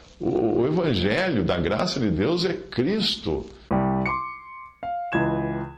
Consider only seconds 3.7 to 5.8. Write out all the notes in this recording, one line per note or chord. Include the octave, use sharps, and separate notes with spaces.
C2 G3
C6 D6 C#7
F5
C#2 E3 G#6 E7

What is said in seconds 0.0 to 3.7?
O evangelho da graça de Deus é Cristo